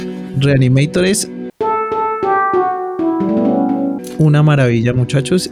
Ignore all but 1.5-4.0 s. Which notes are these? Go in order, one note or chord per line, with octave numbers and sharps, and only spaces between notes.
A4
A4
G4
F#4
E4
G3
A3
B3
C#4
C#4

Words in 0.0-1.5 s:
Reanimator es